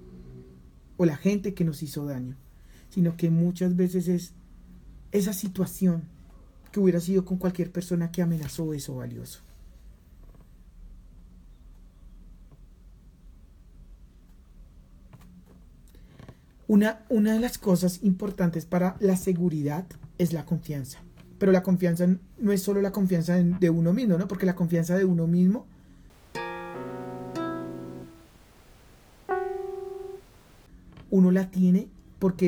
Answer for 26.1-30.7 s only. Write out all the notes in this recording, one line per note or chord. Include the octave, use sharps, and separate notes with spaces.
F3 A#4 G#5 D6
C3 F#3 B3
E4
F#4 G4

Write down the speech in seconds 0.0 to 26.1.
o la gente que nos hizo daño, sino que muchas veces es esa situación que hubiera sido con cualquier persona que amenazó eso valioso. Una, una, de las cosas importantes para la seguridad es la confianza. Pero la confianza no es solo la confianza de uno mismo, ¿no? Porque la confianza de uno mismo,